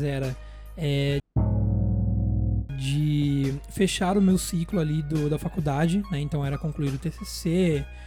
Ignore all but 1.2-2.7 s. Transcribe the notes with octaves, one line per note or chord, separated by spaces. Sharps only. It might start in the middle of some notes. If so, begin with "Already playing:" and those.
B1 G#2 F3 F#3